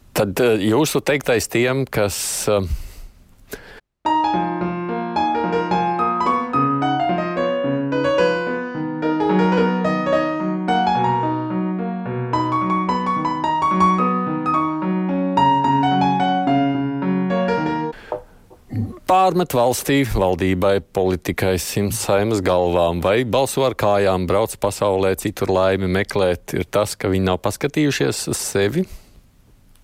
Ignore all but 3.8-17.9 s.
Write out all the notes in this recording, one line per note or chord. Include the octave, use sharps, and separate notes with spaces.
D#4 A#5
G#5
F3
F3
A#3
D#4 G#5
A#4
F3
A#4
F3 G#5
A#3 D#6
B5
B3 C#6
C#3 D#6
D#4 F#5
F5
F3
D#5
B3 C#5
C#3
D#4 B4
C#5
F3 B4
B3
D#3
D#4 A#4
G#4
F#3
A#4
B4
B3 A#4
D#3 D#5
C#5
D#4 D#5
F#3
A#3 F#5
G#5
B2
A#5
D#4
F#3
A#3
B2
D#4 B5
C#6
F#3
C#6
B3 B5
C#6
D#3
B5
D#4 A#5
C#6
F#3
C#6
B3 D#6
D#3
D#6
D#4 C#6
F#3
C#4
C#3 A#5
C#3 A#5
F#5
F#3
G#5
C#4 F#5
C#3 F5
C#3
F#3
A#3 C#5
A#4
D#3
A#4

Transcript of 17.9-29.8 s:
pārmet valstī, valdībai, politikai, simts saimas galvām, vai balso ar kājām, brauc pasaulē, citur laimi meklēt, ir tas, ka viņi nav paskatījušies uz sevi?